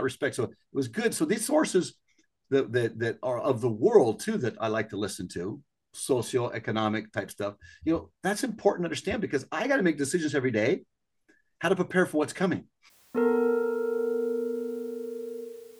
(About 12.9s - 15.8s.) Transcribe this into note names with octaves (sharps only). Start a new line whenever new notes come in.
B3 A4 A#4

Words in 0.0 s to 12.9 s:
respect. So it was good. So these sources that that that are of the world too that I like to listen to socioeconomic type stuff. You know, that's important to understand because I got to make decisions every day how to prepare for what's coming.